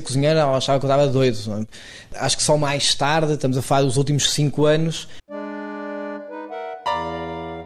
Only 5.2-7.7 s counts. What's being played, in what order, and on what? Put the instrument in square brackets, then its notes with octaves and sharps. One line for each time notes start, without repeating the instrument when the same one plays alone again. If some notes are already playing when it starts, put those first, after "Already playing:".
[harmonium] G#3 D4 D5
D#4 B4
A#4 E5 F#5
[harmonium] E2 F5 [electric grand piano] D5 A#5 B5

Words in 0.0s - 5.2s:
cozinheira, ela achava que eu estava doido. É? Acho que só mais tarde, estamos a falar dos últimos 5 anos,